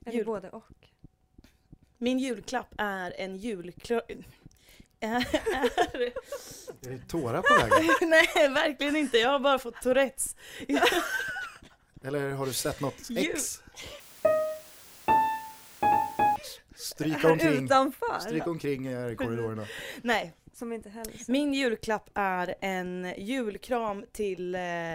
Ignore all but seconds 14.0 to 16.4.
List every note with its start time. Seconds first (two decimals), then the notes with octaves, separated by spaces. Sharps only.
14.25 D#5
15.08 A5
15.83 G#5
15.92 A5
16.19 G#5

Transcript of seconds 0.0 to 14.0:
Eller Jul- både och. Min julklapp är en julkram... är, Är det tårar på vägen? nej, verkligen inte. Jag har bara fått Tourettes. Eller har du sett något ex